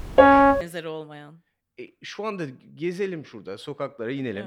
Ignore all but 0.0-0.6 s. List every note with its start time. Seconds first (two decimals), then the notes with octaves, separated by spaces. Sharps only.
0.18 C#4 C#5